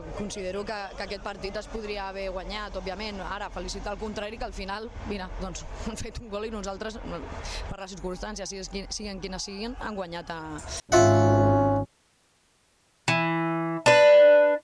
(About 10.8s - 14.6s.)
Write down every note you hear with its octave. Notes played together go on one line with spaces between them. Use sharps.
G#1 C#4 F4 E5 F#5
E3
D4 B4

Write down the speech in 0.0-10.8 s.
considero que, que aquest partit es podria haver guanyat, òbviament. Ara, felicitar al contrari, que al final, mira, doncs, han fet un gol i nosaltres, per les circumstàncies, siguin, siguin quines siguin, han guanyat, a,